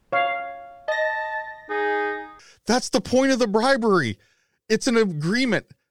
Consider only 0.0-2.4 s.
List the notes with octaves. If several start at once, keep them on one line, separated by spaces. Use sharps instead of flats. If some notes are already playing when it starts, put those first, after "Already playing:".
C#5 F5
D#5 A5 A#6
D#4 G#4